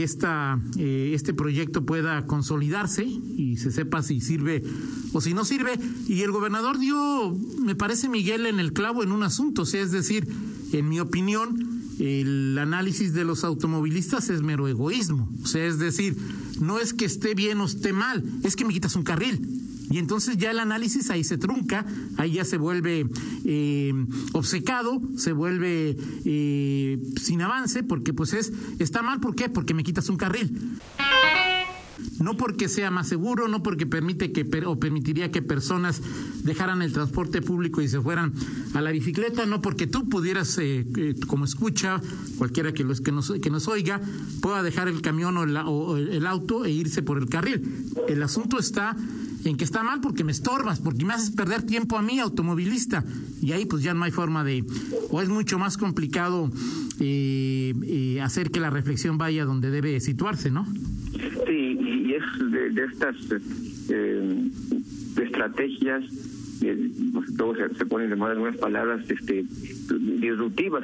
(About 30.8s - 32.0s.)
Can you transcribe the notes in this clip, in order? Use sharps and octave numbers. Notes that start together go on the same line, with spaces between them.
C#4
C5
D#4
F#4